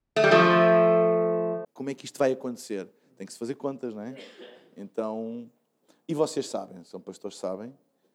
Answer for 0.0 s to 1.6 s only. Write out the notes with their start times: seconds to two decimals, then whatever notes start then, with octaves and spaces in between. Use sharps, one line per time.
0.16 A3
0.24 G3
0.31 F3 A3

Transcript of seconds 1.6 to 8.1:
Como é que isto vai acontecer? Tem que se fazer contas, não é? Então, e vocês sabem, são pastores sabem,